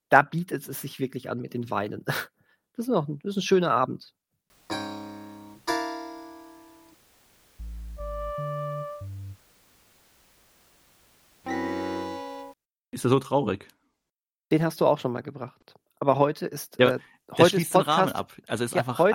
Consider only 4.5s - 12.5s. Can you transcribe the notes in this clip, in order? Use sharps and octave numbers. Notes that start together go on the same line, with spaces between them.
G#2 C#4 G5
D4 E4 A#4 F5 A5
A1
G#1 D5
D3
G2
F#2 C4 C#4 E4 B4 A#6 B6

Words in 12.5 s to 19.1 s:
Ist er so traurig? Den hast du auch schon mal gebracht. Aber heute ist ja, äh, heute ist Podcast, ab. Also ist ja, einfach heute,